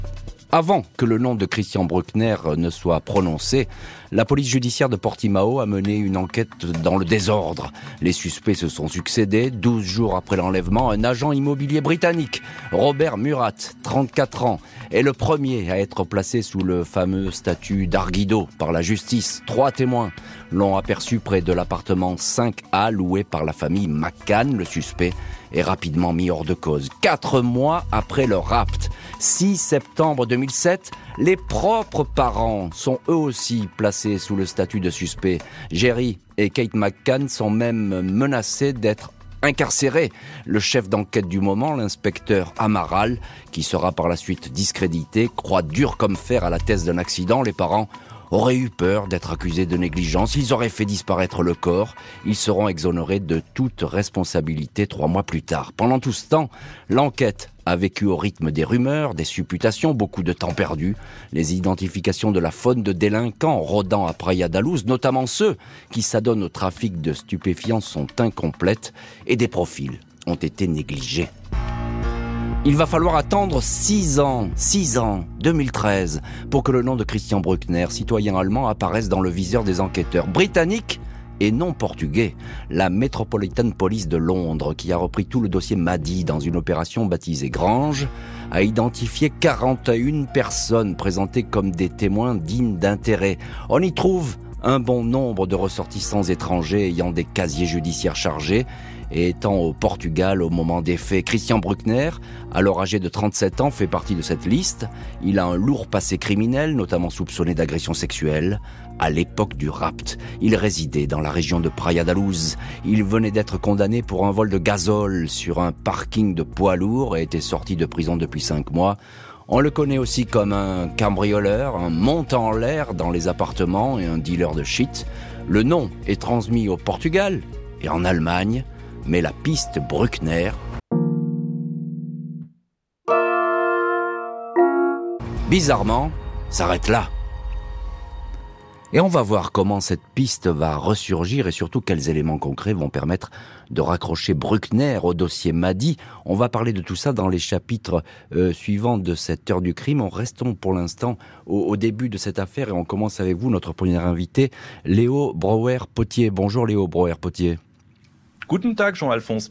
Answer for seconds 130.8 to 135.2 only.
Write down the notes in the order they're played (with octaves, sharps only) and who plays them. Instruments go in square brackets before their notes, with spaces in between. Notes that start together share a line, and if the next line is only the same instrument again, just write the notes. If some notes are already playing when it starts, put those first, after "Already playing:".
[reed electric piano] D#3 F3 A#3
[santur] A#3 E5 [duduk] F4
[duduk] C#4 [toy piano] F4 F5